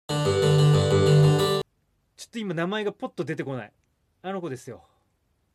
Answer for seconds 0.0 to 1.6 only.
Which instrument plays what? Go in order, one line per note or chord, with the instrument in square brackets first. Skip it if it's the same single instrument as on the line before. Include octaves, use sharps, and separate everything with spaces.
[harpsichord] D3
G2
D3
D3
G2
G2
D3
D3
G3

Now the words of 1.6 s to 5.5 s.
ちょっと今名前がポッと出てこない。あの子ですよ。